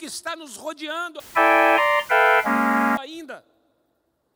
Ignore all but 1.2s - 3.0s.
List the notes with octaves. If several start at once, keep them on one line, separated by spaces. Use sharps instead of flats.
E4 A4 D5 E5 G5 G#5
D5 A#5 C6
A4 B4 E5 F5 G5
G#3 A#3 C#4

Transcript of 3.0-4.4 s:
ainda.